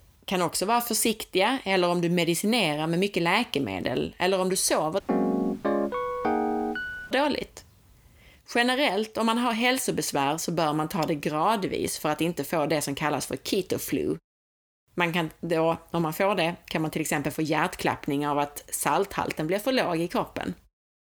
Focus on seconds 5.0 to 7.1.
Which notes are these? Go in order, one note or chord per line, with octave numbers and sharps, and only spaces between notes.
F#3 G#3 A#3 C4 C#4 F#4
G#3 C#4 F4 C#5 D5
B4 C#6
A#3 D#4 G#4 F#5 G5
F#6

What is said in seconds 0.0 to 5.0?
kan också vara försiktiga, eller om du medicinerar med mycket läkemedel, eller om du sover